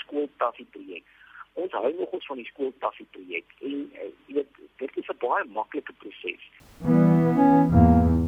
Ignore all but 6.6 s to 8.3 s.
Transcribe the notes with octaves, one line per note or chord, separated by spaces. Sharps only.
E3 G3 B3
C#4
E2 G#2 A#3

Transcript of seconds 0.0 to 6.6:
skooltassie projek. Ons hou nog ons van die skooltassie projek en uh, jy weet dit is 'n baie maklike proses.